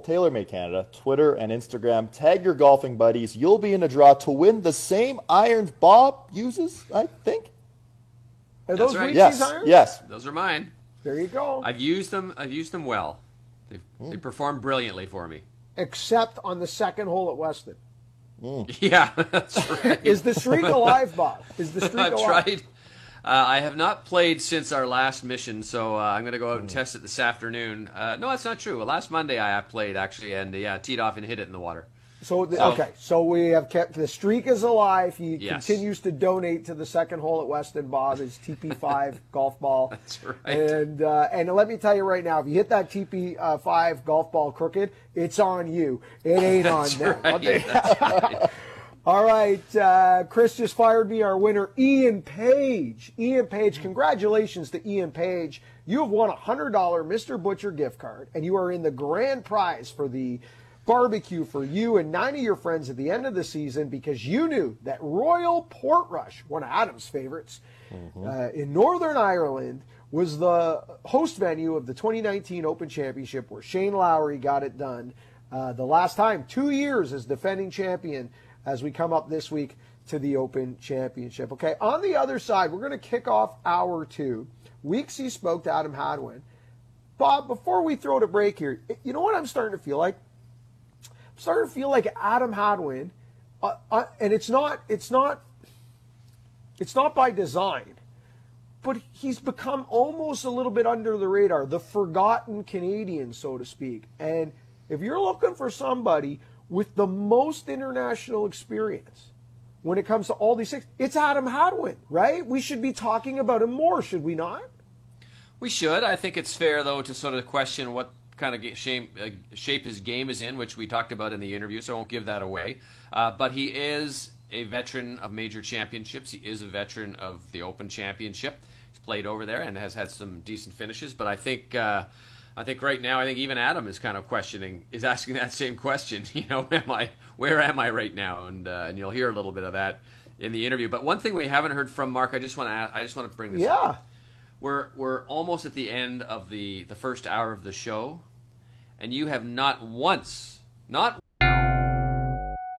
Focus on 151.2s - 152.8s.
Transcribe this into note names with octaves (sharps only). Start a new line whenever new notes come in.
G1 C3 F4 F#5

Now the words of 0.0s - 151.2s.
TaylorMade Canada, Twitter and Instagram, tag your golfing buddies. You'll be in a draw to win the same irons Bob uses, I think. Are those right. yes. irons? Yes. Those are mine. There you go. I've used them. I've used them well. They've, mm. They performed brilliantly for me. Except on the second hole at Weston. Mm. Yeah, that's right. Is the streak alive, Bob? Is the streak I've alive? tried. Uh, I have not played since our last mission, so uh, I'm going to go out and mm. test it this afternoon. Uh, no, that's not true. Last Monday I played actually, and yeah, teed off and hit it in the water. So, the, so, okay, so we have kept the streak is alive. He yes. continues to donate to the second hole at Weston Bob his TP5 golf ball. That's right. And uh, and let me tell you right now, if you hit that TP5 uh, golf ball crooked, it's on you. It ain't on them. Right. Right. All right, uh, Chris just fired me our winner, Ian Page. Ian Page, congratulations to Ian Page. You have won a $100 Mr. Butcher gift card, and you are in the grand prize for the barbecue for you and nine of your friends at the end of the season because you knew that Royal Portrush, one of Adam's favorites, mm-hmm. uh, in Northern Ireland, was the host venue of the 2019 Open Championship where Shane Lowry got it done. Uh, the last time, two years as defending champion as we come up this week to the Open Championship. Okay, on the other side, we're going to kick off hour two. Weeksy spoke to Adam Hadwin. Bob, before we throw to break here, you know what I'm starting to feel like? Starting to feel like Adam Hadwin, uh, uh, and it's not, it's not, it's not by design but he's become almost a little bit under the radar, the forgotten Canadian, so to speak. And if you're looking for somebody with the most international experience when it comes to all these things, it's Adam Hadwin, right? We should be talking about him more, should we not? We should. I think it's fair, though, to sort of question what kind of shape, uh, shape his game is in, which we talked about in the interview, so I won't give that away. Uh, but he is a veteran of major championships. He is a veteran of the Open Championship. He's played over there and has had some decent finishes. But I think uh, I think right now, I think even Adam is kind of questioning, is asking that same question. You know, am I where am I right now? And uh, and you'll hear a little bit of that in the interview. But one thing we haven't heard from Mark, I just want to I just want to bring this up. yeah. up. We're we're almost at the end of the the first hour of the show, and you have not once, not